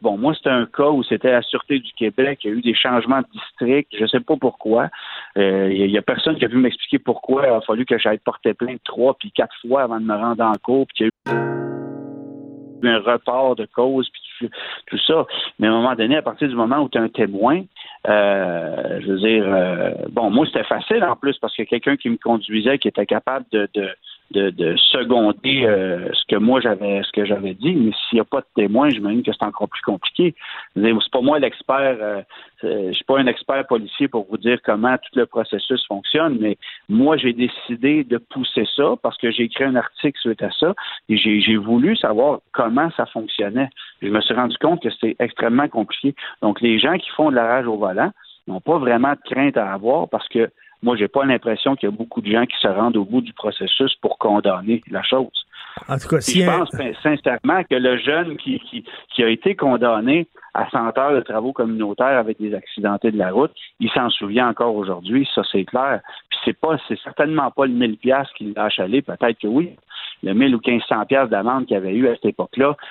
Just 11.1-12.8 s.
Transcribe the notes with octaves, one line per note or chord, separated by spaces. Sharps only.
A#2 C#3 D#4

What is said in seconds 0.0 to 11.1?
Bon, moi, c'était un cas où c'était la Sûreté du Québec. Il y a eu des changements de district. Je ne sais pas pourquoi. Euh, il n'y a personne qui a pu m'expliquer pourquoi il a fallu que j'aille porter plainte trois puis quatre fois avant de me rendre en cours, puis qu'il y